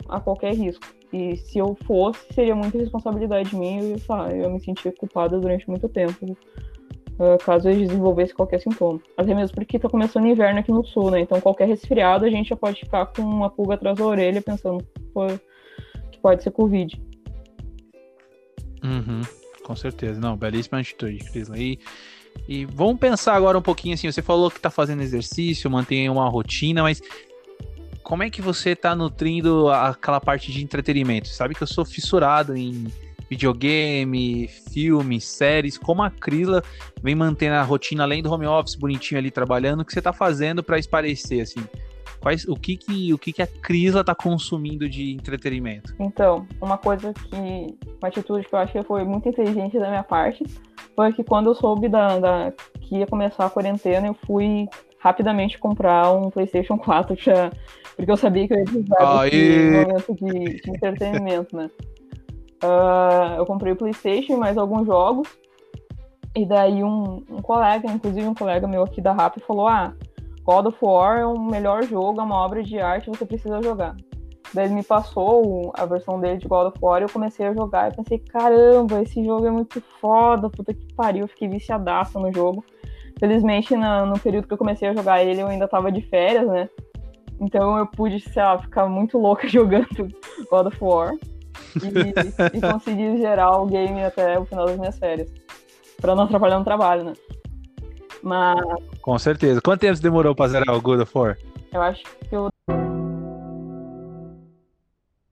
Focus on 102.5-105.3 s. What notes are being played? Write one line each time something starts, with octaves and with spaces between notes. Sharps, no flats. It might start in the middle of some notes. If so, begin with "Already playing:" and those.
B1 E3 C4 F#4 E5